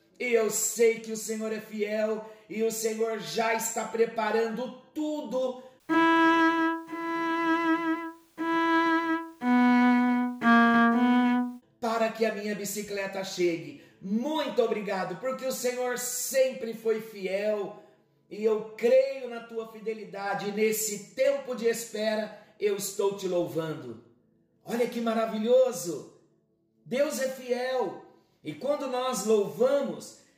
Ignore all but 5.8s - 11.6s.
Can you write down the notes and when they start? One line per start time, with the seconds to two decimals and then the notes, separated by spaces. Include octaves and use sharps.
5.92 E4
6.92 E4
8.42 E4
9.43 B3
10.43 A#3
10.94 B3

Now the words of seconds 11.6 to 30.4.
para que a minha bicicleta chegue. Muito obrigado, porque o Senhor sempre foi fiel e eu creio na tua fidelidade. nesse tempo de espera, eu estou te louvando. Olha que maravilhoso! Deus é fiel. E quando nós louvamos,